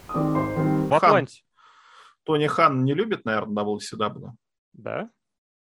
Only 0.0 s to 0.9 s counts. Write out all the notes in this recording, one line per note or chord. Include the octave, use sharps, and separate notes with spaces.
D#6
D#3 G#3 C4 D5 D6
G#2 C5 C6
D#3 G3 C4